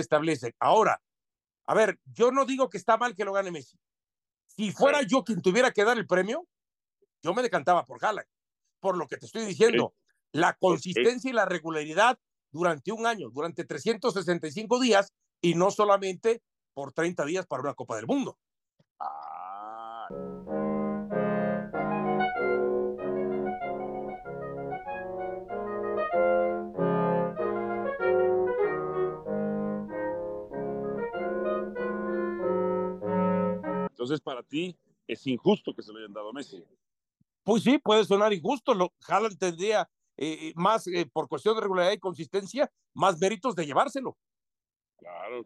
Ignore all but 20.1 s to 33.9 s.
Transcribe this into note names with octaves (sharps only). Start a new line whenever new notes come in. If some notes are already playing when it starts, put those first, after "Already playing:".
Already playing: C#2 F#3
D#2 D#3 G#3
F2 C#3 F3 G#3
F#2 D#3 G#3 F5
G#5
F#5
F#5
C#2 B2 G#3 F5
F#2 C#3 G#3 D#5
C#5
F5
F#5
F#2 C#3 F3 G#3 F5
F#5
F#5
F#5
C#2 C#3 F3 F5
D#5
F5
F#5
A#2 F#3 G#5
F#5
A#2 G#3 F5
D#5
D#5
D#5
F2 F3 G#3 F5
F#2 C#3 F3 G#3
A#2 G#3 D#5
F5
F5
C#5
G#2 F#3 A#4
A#4
B4
G#4
D#2 D#3 F#3 A#4
F#4
G#2 D#3 G#3
G#2 F3 G#3 D#4
C#2 C#3 F3 G#3 D#4
F4
G#4
A#4
F#2 F3 G#3 F5
D#5
F#2 F3 G#3 B4
F4
G#2 F#3
G#2 F#3
C#3 F#3 D#4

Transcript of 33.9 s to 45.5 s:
entonces para ti es injusto que se lo hayan dado a Messi. Pues sí, puede sonar injusto. Lo, Haaland tendría eh, más, eh, por cuestión de regularidad y consistencia, más méritos de llevárselo. Claro,